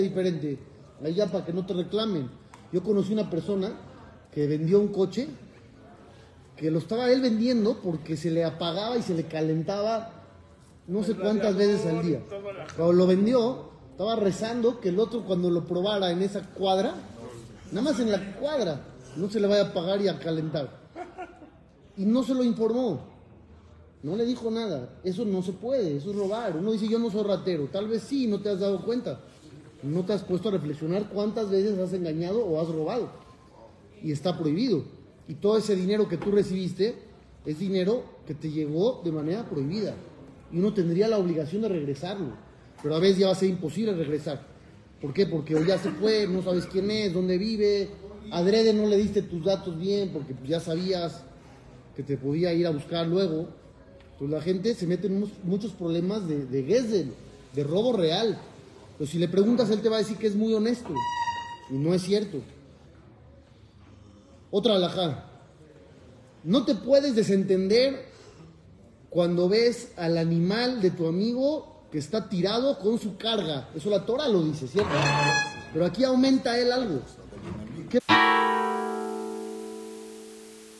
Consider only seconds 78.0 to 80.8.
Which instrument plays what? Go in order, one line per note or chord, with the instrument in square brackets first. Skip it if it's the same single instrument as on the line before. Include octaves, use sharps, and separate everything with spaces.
[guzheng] A3 E4 F#4 G4 A#4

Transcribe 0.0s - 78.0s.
diferente. Ya para que no te reclamen. Yo conocí una persona que vendió un coche que lo estaba él vendiendo porque se le apagaba y se le calentaba no sé cuántas veces al día. Cuando lo vendió, estaba rezando que el otro cuando lo probara en esa cuadra, nada más en la cuadra, no se le vaya a apagar y a calentar. Y no se lo informó. No le dijo nada. Eso no se puede, eso es robar. Uno dice, yo no soy ratero. Tal vez sí, no te has dado cuenta. No te has puesto a reflexionar cuántas veces has engañado o has robado. Y está prohibido. Y todo ese dinero que tú recibiste es dinero que te llegó de manera prohibida. Y uno tendría la obligación de regresarlo. Pero a veces ya va a ser imposible regresar. ¿Por qué? Porque o ya se fue, no sabes quién es, dónde vive. Adrede no le diste tus datos bien porque pues, ya sabías que te podía ir a buscar luego. Pues la gente se mete en muchos problemas de, de Gesell, de robo real. Pero si le preguntas, él te va a decir que es muy honesto. Y no es cierto. Otra alajá. No te puedes desentender cuando ves al animal de tu amigo que está tirado con su carga. Eso la Torah lo dice, ¿cierto? Pero aquí aumenta él algo. ¿Qué